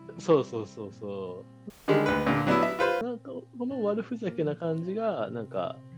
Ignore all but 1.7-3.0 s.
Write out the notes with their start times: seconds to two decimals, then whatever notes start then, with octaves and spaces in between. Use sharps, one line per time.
1.88 D3 D#3 G3 G#3
2.06 D2 B4
2.26 A#2 D3
2.47 F#3 B3 D4 E4
2.63 E5
2.79 F4 B4 C5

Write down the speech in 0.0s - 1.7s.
そうそうそうそう。